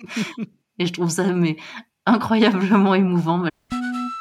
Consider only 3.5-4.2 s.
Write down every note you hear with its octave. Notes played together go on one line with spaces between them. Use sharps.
B3 E6
F#6
E6